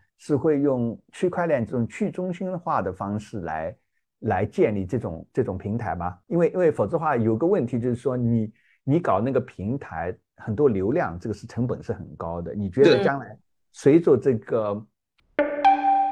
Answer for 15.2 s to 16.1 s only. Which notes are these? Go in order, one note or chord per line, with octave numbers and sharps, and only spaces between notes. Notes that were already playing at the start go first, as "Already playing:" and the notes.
D4
G5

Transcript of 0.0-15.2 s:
是会用区块链这种去中心化的方式来来建立这种这种平台吗？因为因为否则的话有个问题就是说你你搞那个平台很多流量，这个是成本是很高的。你觉得将来随着这个